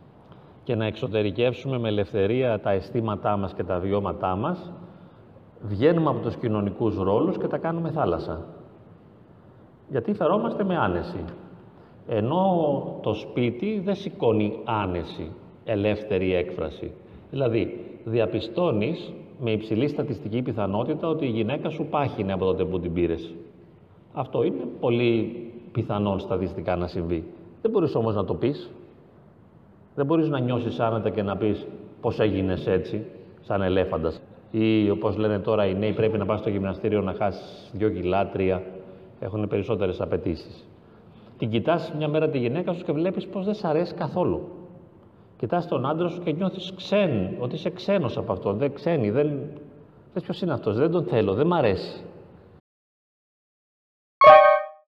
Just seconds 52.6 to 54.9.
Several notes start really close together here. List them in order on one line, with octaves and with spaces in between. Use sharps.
C#6 D5 D#5 G5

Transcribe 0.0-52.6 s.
και να εξωτερικεύσουμε με ελευθερία τα αισθήματά μας και τα βιώματά μας, βγαίνουμε από τους κοινωνικούς ρόλους και τα κάνουμε θάλασσα. Γιατί φερόμαστε με άνεση. Ενώ το σπίτι δεν σηκώνει άνεση, ελεύθερη έκφραση. Δηλαδή, διαπιστώνεις με υψηλή στατιστική πιθανότητα ότι η γυναίκα σου πάχινε από τότε που την πήρες. Αυτό είναι πολύ πιθανόν στατιστικά να συμβεί. Δεν μπορείς όμως να το πεις. Δεν μπορείς να νιώσεις άνετα και να πεις πώς έγινες έτσι, σαν ελέφαντας. Ή όπως λένε τώρα οι νέοι πρέπει να πας στο γυμναστήριο να χάσεις δυο κιλά, τρία. Έχουν περισσότερες απαιτήσεις. Την κοιτάς μια μέρα τη γυναίκα σου και βλέπεις πως δεν σ' αρέσει καθόλου. Κοιτάς τον άντρα σου και νιώθεις ξέν, ότι είσαι ξένος από αυτόν, δεν ξένη, δεν... Θες ποιος είναι αυτός, δεν τον θέλω, δεν μ' αρέσει.